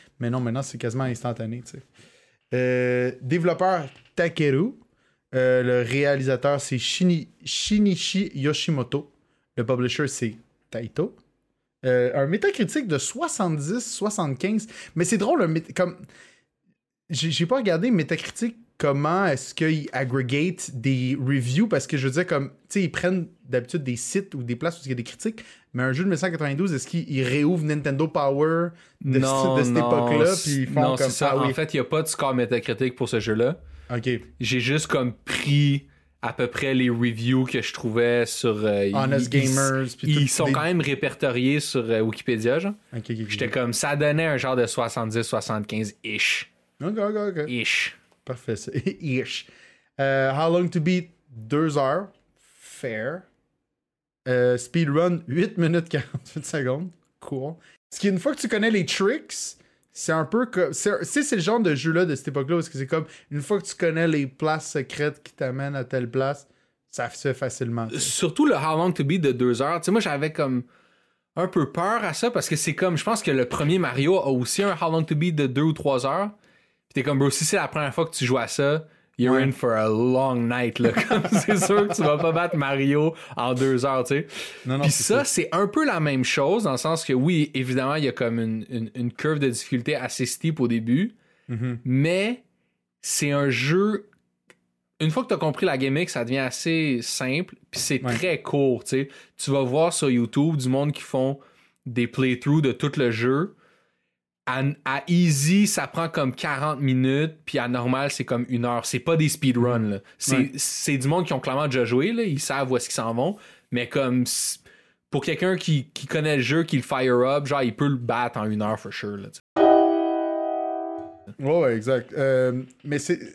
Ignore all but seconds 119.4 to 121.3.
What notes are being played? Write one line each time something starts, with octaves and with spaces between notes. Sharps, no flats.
E4 G4 D#5 F#5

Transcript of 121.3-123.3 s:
Ouais, ouais, exact. Euh, mais c'est,